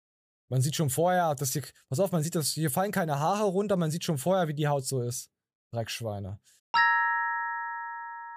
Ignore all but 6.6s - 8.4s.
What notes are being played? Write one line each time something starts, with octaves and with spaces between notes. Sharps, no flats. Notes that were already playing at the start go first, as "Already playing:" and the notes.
A#5 E6 G#6 A#6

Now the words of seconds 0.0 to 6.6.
Man sieht schon vorher, dass hier, pass auf, man sieht, dass hier fallen keine Haare runter, man sieht schon vorher, wie die Haut so ist. Dreckschweine.